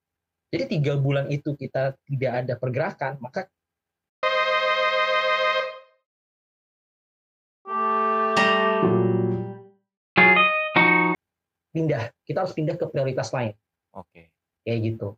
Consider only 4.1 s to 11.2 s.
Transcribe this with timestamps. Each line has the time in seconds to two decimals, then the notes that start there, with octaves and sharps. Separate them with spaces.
4.23 C5 D#5
7.68 A3 G4
8.37 G3 A#5
8.82 A#2 F#3
10.17 F#3 F4 G#4
10.36 D#5
10.76 F3 D#4 F#4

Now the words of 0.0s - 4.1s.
jadi tiga bulan itu kita tidak ada pergerakan, maka